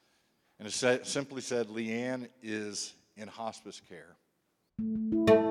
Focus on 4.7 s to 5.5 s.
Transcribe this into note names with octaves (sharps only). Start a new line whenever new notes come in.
A3
A3
E4
A3 A4